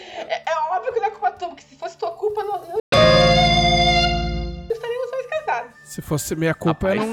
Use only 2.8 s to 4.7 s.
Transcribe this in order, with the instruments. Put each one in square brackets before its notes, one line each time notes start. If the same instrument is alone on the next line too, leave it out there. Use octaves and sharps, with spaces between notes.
[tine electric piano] A1 D2 [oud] F3 [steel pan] C#5 D#5 [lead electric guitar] F5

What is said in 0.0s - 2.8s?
É, é óbvio que não é culpa tua, porque se fosse tua culpa, não, não